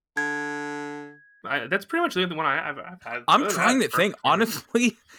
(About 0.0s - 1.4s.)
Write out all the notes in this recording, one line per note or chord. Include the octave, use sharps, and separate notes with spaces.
D3 G#6